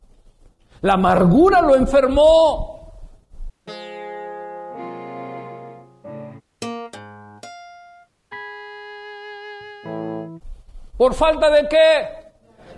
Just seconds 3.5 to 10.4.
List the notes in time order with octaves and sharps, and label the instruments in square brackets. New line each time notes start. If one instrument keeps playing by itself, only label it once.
[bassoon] F3 [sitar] G#3
[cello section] C3 F#3 F4 [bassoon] A#3
[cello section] A2 C#3 [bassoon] D4
[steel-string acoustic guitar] A#3
G#2
F5
[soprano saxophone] G#4 [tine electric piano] B5 G#6 B6
[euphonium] A2 [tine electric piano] E3 E4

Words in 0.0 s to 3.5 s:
La amargura lo enfermó.